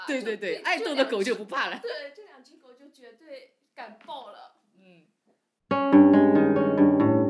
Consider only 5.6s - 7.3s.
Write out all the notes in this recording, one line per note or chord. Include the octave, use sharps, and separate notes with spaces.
C#4
G2
G#3
D#3
C#4
G2
A2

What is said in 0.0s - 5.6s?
对对对，爱动的狗就不怕了。对，这两只狗就绝对敢抱了。嗯